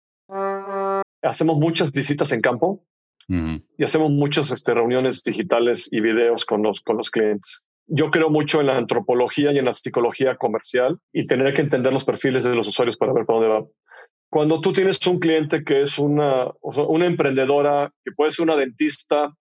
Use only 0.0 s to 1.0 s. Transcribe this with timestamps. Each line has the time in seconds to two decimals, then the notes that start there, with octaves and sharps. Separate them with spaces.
0.31 G3
0.66 G3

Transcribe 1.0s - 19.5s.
Hacemos muchas visitas en campo y hacemos muchas este, reuniones digitales y videos con los, con los clientes. Yo creo mucho en la antropología y en la psicología comercial y tener que entender los perfiles de los usuarios para ver para dónde va. Cuando tú tienes un cliente que es una, una emprendedora, que puede ser una dentista